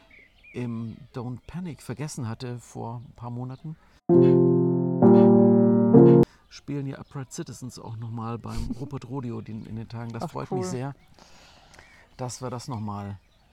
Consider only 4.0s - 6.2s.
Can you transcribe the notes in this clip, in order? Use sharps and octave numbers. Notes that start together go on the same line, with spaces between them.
C3 F3
A#2 G3
C#3 F3 A#3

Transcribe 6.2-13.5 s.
spielen ja Upright Citizens auch nochmal beim Rupert Rodeo in, in den Tagen. Das Ach, freut cool. mich sehr, dass wir das nochmal